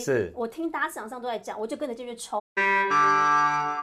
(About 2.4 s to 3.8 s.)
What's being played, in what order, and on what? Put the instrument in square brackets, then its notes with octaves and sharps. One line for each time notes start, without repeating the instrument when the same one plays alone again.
[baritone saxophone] G3
[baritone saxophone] D3 [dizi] D6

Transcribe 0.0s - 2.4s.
是。我听大家市场上都在讲，我就跟着进去冲。